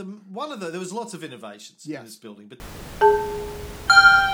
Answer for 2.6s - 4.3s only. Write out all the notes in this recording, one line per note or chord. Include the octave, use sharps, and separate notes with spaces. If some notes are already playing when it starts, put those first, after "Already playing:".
G#4 A5
G5 F6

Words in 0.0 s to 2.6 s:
one of the there was lots of innovations Yes. in this building, but